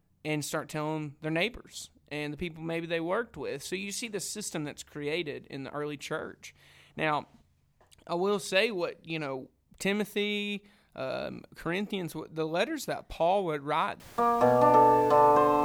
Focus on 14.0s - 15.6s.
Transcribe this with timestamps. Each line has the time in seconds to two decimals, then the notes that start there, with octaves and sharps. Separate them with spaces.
14.18 A#3
14.41 B2
14.61 D4
14.74 A4
15.10 D3
15.36 C5